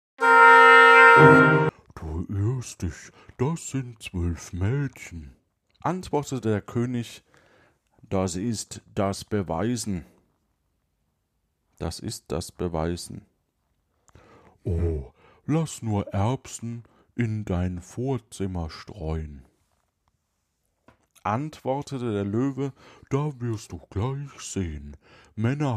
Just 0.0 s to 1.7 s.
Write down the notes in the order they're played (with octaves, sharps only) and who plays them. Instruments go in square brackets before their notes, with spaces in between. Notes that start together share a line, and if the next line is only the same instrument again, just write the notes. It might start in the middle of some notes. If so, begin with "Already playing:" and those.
[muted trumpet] C4 [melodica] A#4
[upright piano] C3 D#3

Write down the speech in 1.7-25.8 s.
Du irrst dich, das sind zwölf Mädchen. Antwortete der König, das ist das Beweisen. Das ist das Beweisen. Oh, lass nur Erbsen in dein Vorzimmer streuen. Antwortete der Löwe, da wirst du gleich sehen. Männer